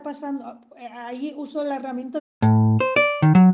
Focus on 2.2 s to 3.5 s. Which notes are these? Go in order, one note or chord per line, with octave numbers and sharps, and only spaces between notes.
A2
C5
D5
D#3
F#3